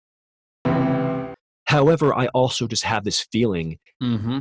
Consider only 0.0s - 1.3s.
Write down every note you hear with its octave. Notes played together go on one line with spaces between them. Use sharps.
C#2 C3 E3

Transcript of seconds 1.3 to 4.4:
However, I also just have this feeling Mm-hmm.